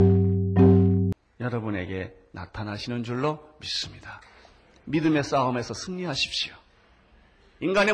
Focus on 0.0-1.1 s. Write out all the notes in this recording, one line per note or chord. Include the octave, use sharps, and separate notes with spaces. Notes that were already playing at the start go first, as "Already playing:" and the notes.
Already playing: G2 F#3 C4 G4
G2 F#3 C4 G4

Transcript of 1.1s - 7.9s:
여러분에게 나타나시는 줄로 믿습니다. 믿음의 싸움에서 승리하십시오. 인간의